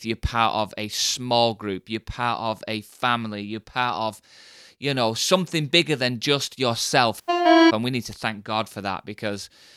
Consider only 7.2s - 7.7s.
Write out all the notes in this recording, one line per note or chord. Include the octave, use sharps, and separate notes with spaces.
F4
E4